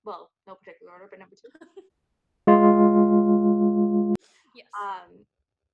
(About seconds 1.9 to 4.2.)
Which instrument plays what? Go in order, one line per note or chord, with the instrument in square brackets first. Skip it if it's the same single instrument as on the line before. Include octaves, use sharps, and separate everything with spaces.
[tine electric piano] G#3 F4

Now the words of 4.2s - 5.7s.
yes. Um,